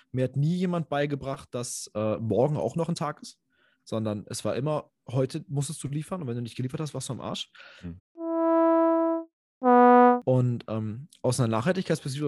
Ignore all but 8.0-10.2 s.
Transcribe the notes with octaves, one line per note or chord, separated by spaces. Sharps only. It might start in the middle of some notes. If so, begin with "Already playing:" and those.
E4
B3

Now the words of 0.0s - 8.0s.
Mir hat nie jemand beigebracht, dass äh, morgen auch noch ein Tag ist, sondern es war immer, heute musstest du liefern und wenn du nicht geliefert hast, warst du am Arsch. Mhm.